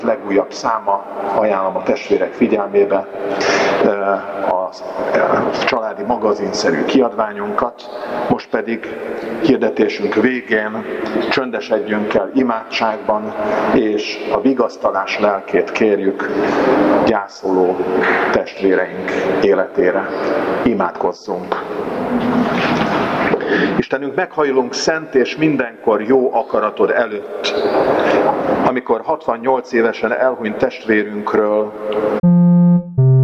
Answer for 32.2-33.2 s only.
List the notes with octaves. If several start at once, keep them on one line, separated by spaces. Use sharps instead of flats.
F3
C3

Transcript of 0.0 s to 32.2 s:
legújabb száma, ajánlom a testvérek figyelmébe a családi magazinszerű kiadványunkat, most pedig hirdetésünk végén csöndesedjünk el imádságban, és a vigasztalás lelkét kérjük gyászoló testvéreink életére. Imádkozzunk! Istenünk, meghajlunk szent és mindenkor jó akaratod előtt, amikor 68 évesen elhunyt testvérünkről,